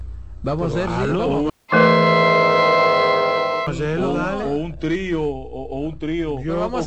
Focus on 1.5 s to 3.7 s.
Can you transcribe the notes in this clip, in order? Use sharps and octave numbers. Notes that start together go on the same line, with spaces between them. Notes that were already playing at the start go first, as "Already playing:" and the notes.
E2 G#2 D#3 E3 A3 B4 E5 C6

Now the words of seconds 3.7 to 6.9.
a hacerlo, dale. O un trío, o, un trío. Yo, vamos